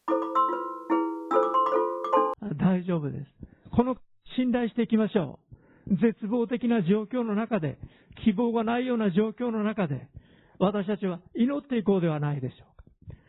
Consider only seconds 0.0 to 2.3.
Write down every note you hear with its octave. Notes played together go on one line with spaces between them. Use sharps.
E4 A4 C5 B5 D6
B5 D6
C6 E6
F4 B4
E4 G#4 B4
D4 F4 A4 C5 E6
D6
C6
B5 D6
F4 A4 C5
D6
D4 A4 C5 A5 C6